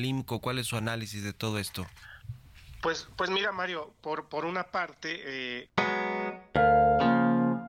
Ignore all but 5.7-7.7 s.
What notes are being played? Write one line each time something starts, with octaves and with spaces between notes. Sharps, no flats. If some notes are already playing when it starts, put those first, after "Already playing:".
F#3 G#3 B3
D2 A#4 F5
C#3 F3 A#3